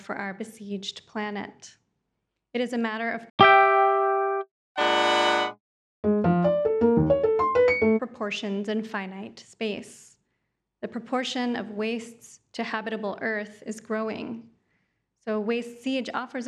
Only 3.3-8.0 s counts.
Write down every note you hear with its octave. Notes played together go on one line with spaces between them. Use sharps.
G4 E5 G5
A#2 G#3 D4 F#5 B5
G#3
F3
D5
A4
A#3
D#2
C#5
A4
C6
B4
C#7
A3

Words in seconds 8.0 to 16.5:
proportions and finite space. The proportion of wastes to habitable Earth is growing. So, Waste Siege offers